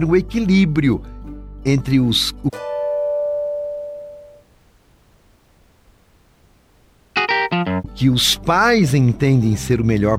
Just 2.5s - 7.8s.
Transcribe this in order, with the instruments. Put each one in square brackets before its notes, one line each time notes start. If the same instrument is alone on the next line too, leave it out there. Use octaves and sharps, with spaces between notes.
[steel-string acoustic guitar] B4 D5 D#5 G#5 A5
[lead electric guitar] F#4 G#4
G4 A#4
F3
F#2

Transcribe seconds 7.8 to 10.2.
que os pais entendem ser o melhor